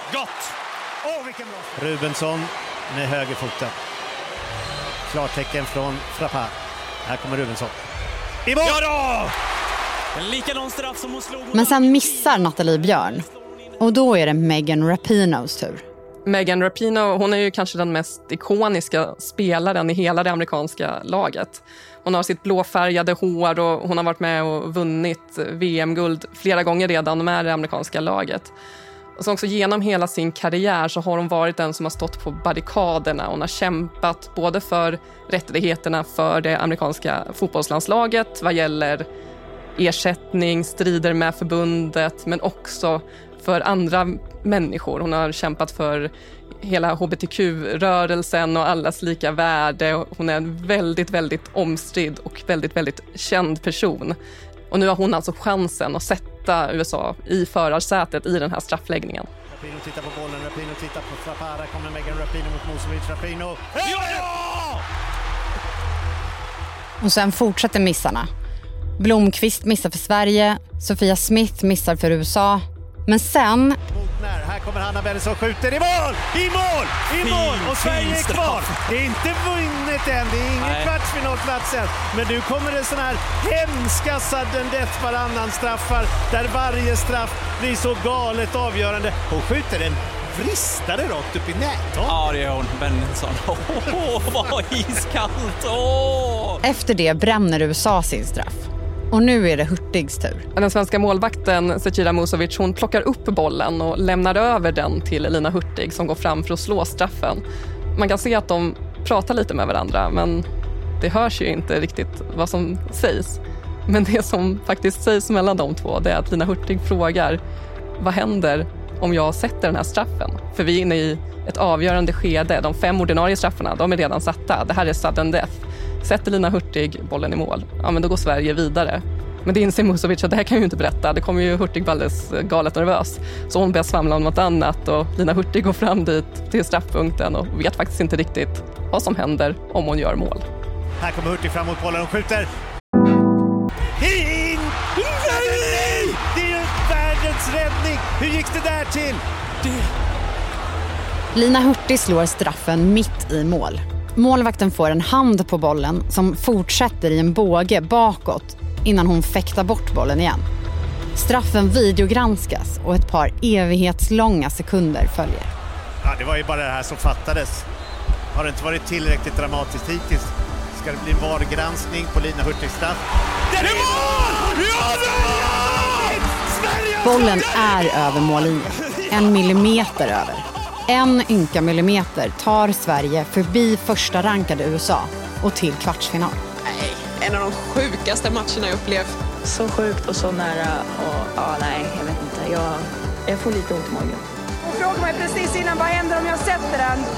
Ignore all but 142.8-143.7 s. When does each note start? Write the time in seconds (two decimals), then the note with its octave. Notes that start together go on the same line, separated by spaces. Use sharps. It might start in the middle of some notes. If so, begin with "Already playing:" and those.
142.93 A2 E3 G3 B3